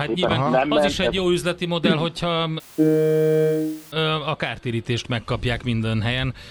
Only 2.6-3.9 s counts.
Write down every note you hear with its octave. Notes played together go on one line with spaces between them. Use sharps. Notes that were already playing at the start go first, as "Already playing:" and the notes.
D#3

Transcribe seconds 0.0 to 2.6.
Hát nyilván Nem az ment, is egy jó üzleti modell, hogyha